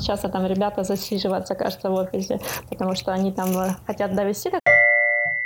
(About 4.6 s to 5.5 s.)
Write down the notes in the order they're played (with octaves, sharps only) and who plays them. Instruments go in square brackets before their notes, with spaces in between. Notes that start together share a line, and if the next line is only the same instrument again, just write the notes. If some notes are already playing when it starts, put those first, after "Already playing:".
[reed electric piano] D5 F5 [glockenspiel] B6 C7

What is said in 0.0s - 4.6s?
часто там ребята засиживаются, кажется, в офисе, потому что они там э, хотят довести до